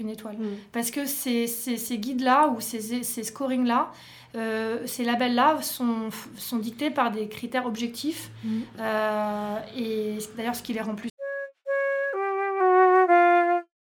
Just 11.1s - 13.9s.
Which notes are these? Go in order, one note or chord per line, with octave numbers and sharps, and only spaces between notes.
C#5
C#5
G4
F#4
F4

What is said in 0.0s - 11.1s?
une étoile. Mm. Parce que ces, ces, guides-là ou ces, ces scorings-là, euh, ces labels-là sont, sont dictés par des critères objectifs. Mm. Euh, et d'ailleurs, ce qui les rend plus